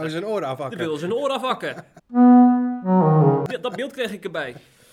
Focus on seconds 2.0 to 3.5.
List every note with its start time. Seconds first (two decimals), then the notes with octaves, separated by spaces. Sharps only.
2.12 B3
2.84 F#3
3.03 D#3
3.21 C#3